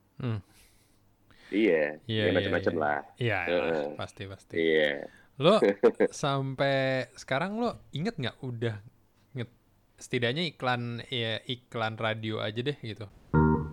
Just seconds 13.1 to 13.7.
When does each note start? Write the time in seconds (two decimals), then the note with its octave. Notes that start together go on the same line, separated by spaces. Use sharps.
13.34 D#2 A#4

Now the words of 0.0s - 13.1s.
Hmm. Iya, Iya, ya, iya, macam-macam iya. lah. Iya Heeh. lah, pasti pasti. Iya. Lo sampai sekarang lo inget nggak udah inget setidaknya iklan ya iklan radio aja deh gitu.